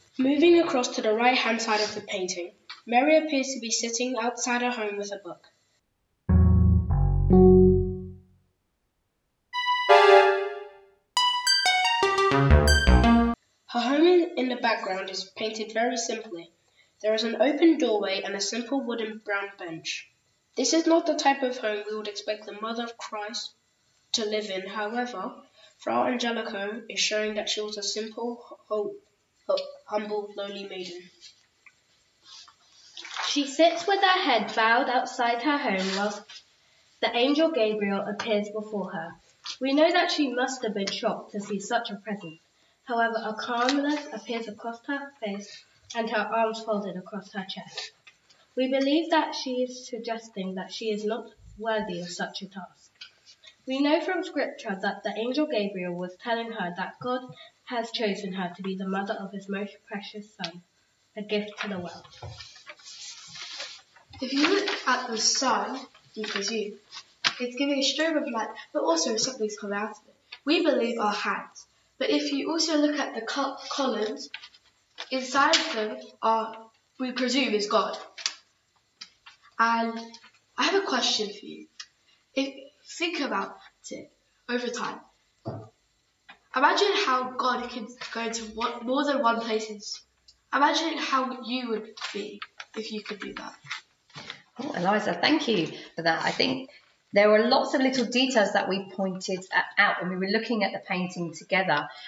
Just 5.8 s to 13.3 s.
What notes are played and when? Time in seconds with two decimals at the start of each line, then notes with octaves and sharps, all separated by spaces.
6.29 A1 E2 F#3
6.90 F#1
7.30 F#3 F#4
9.53 B5
9.89 G4 G#4 D5 F5 G#5 A5
11.17 B5
11.47 G6
11.66 F#5
11.85 A#5
12.03 G4
12.18 G4
12.31 C#3
12.50 D2
12.68 G6
12.87 B1
13.04 A#3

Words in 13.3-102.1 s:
Her home in the background is painted very simply. There is an open doorway and a simple wooden brown bench. This is not the type of home we would expect the mother of Christ to live in. However, Fra Angelico is showing that she was a simple, humble, lowly maiden. She sits with her head bowed outside her home whilst the angel Gabriel appears before her. We know that she must have been shocked to see such a presence. However, a calmness appears across her face and her arms folded across her chest. We believe that she is suggesting that she is not worthy of such a task. We know from scripture that the angel Gabriel was telling her that God has chosen her to be the mother of his most precious son, a gift to the world. If you look at the sun, you presume, it's giving a strobe of light, but also something's coming out of it. We believe our hands. But if you also look at the col- columns, inside of them are, we presume, is God. And I have a question for you. If think about it over time. Imagine how God can go to more than one places. Imagine how you would be if you could do that. Oh, Eliza, thank you for that. I think there were lots of little details that we pointed out when we were looking at the painting together.